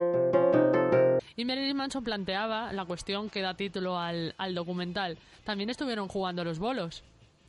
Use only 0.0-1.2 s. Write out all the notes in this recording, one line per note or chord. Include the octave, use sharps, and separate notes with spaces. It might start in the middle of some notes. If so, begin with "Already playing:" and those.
Already playing: F3
C3
F3 C#4
C3 D#4
F3 A4
C3 A#4